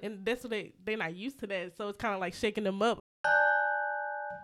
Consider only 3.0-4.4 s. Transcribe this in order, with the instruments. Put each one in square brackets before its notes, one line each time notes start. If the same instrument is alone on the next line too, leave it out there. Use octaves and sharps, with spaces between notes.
[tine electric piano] D5 G#5 A5 F#6 G6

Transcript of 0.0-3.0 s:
And that's what they they're not used to that. So it's kind of like shaking them up.